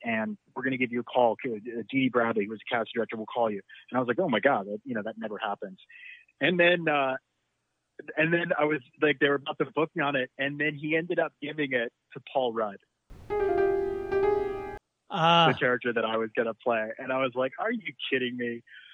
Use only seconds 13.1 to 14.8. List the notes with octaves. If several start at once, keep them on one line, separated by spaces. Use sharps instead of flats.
G#4
G4
F4
G4
G4
G#4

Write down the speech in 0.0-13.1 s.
And we're going to give you a call. Uh, Dee Bradley, who was the casting director, will call you." And I was like, "Oh my God, that, you know that never happens." And then uh, and then I was like, they were about to book me on it, and then he ended up giving it to Paul Rudd